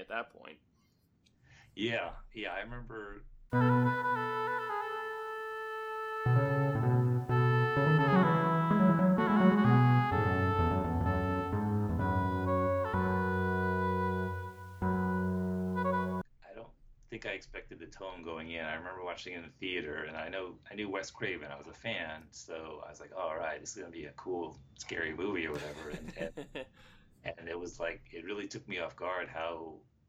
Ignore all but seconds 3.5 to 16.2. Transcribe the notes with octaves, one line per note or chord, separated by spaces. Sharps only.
B2 B4
A4
B4
B4
B4
A4
B4
A4
G#4
A4
B2
C#3
A2
B2
B2 A4
C#3
D#3
C#3 A4
G#4
F#3 F#4
E3 E4
G#3
F#3
E3
F#3
A3 F#4
G#3 E4
F#3 F#4
G#3
F#4
B2 G#4
F#2 A4
G#2
F#2
E2
F#2
E2
E2
F#2 A4
G#2
E2
F#2 B4
C#5
A4
F#2 B4
F#2 B4
B4
C#5
B4